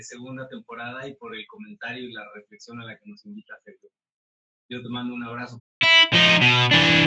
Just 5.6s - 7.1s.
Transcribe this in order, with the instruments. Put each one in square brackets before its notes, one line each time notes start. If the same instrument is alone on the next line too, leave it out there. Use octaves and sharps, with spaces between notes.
[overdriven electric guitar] E4
F3 D#4
B2
E3 D4